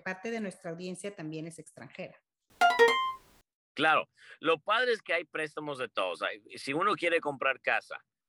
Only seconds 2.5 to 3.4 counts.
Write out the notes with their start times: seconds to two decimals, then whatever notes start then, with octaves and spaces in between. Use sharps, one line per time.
2.61 F5
2.70 B5
2.79 A#4
2.88 C6